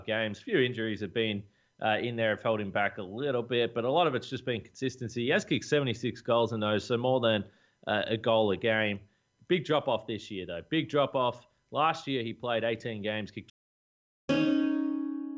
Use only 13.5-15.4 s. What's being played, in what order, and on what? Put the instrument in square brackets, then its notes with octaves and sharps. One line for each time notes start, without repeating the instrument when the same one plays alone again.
[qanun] C#4 D#4